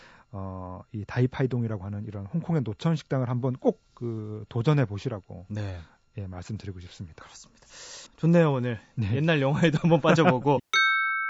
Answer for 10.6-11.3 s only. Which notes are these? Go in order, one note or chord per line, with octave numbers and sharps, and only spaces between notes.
E6 G6 C#7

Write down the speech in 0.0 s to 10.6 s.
어, 이 다이파이동이라고 하는 이런 홍콩의 노천 식당을 한번 꼭 그 도전해 보시라고 네. 예, 말씀드리고 싶습니다. 그렇습니다. 좋네요, 오늘. 네. 옛날 영화에도 한번 빠져보고.